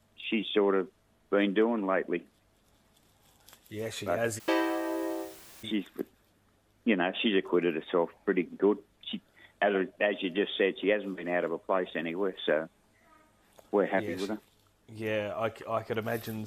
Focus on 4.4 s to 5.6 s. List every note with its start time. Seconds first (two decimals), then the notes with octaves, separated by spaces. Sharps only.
4.48 E4 G4 C5 D#5 F#5 A5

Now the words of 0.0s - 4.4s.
she's sort of been doing lately. Yeah, she But has.